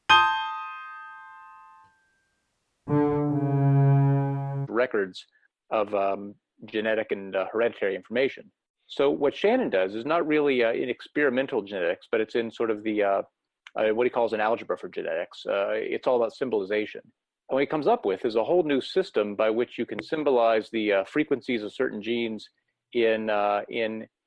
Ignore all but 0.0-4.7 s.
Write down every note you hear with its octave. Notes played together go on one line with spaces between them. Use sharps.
A5 C6 D#6 G6 D#7 G7
D3
C#3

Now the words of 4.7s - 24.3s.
records of um, genetic and uh, hereditary information. So what Shannon does is not really uh, in experimental genetics, but it's in sort of the uh, uh, what he calls an algebra for genetics. it's all about symbolization. And what he comes up with is a whole new system by which you can symbolize the uh, frequencies of certain genes in uh, in